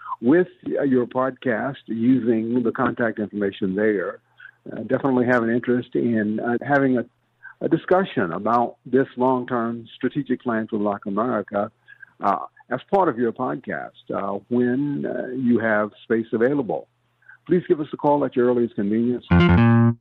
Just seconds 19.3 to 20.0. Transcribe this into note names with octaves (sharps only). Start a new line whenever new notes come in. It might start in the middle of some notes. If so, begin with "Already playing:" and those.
F2
F3
F2
A#2